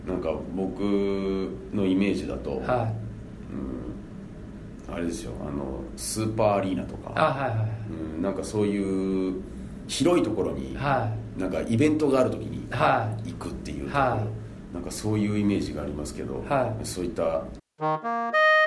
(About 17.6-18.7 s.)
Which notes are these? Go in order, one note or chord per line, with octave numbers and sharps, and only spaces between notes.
D#3
A#3
D#5